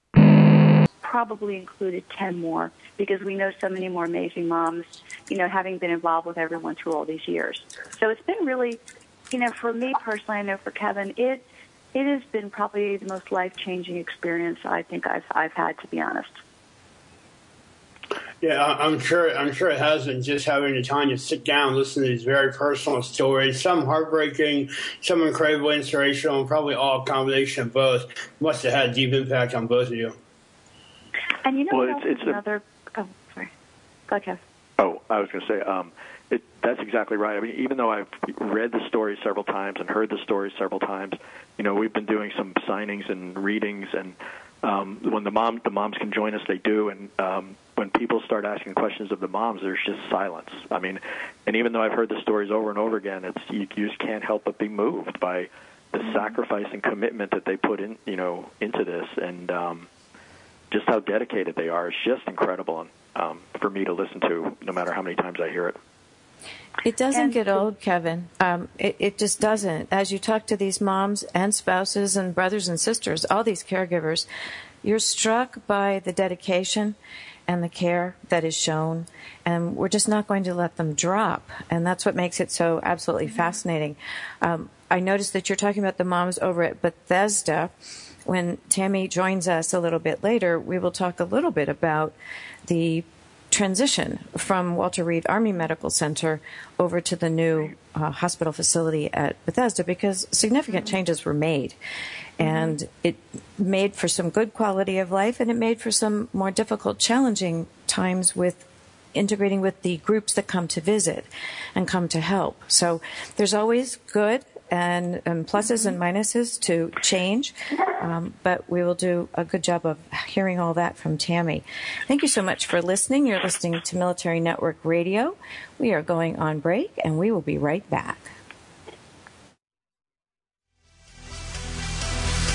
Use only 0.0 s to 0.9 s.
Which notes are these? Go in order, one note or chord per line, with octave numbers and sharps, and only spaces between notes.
D#3 G#3 B3 D4